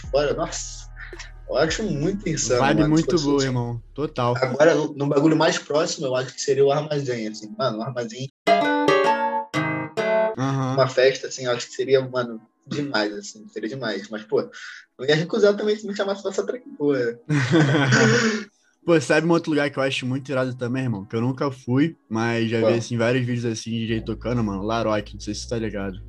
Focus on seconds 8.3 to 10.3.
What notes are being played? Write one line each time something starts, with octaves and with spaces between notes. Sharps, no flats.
G3 G#4 D#5 F5
D4 B4
G4 G#4 C#5 D5
A#3 C#5 A5
G#2 C3 D#3
F#3 G#3 A3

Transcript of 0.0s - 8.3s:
fora, nossa, eu acho muito insano. Vibe mano, muito boa, assim. irmão, total. Agora, no, bagulho mais próximo, eu acho que seria o armazém, assim, mano, o armazém,